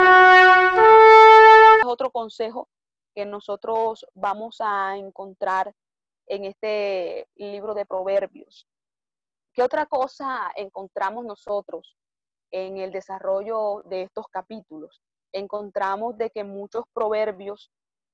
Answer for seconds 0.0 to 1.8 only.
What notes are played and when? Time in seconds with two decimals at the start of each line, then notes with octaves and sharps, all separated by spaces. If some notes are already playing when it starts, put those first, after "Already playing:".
Already playing: F#4
0.78 A4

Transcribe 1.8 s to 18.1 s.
es otro consejo que nosotros vamos a encontrar en este libro de Proverbios. ¿Qué otra cosa encontramos nosotros en el desarrollo de estos capítulos? Encontramos de que muchos proverbios